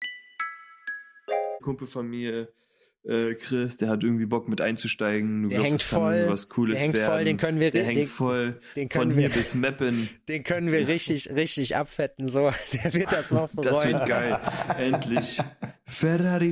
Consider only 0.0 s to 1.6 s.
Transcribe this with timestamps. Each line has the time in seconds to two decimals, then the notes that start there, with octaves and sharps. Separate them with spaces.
0.02 B6 F#7
0.40 E6 G#6 B6 C#7
0.87 G#6
1.28 G#4 C5 C#5 D#5 F5 G5